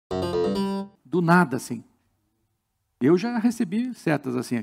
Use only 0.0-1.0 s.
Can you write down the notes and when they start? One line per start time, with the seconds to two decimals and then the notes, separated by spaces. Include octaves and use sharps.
0.11 F#2
0.22 F3
0.33 F2
0.44 G2
0.55 G3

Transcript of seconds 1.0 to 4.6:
Do nada assim. Eu já recebi setas assim.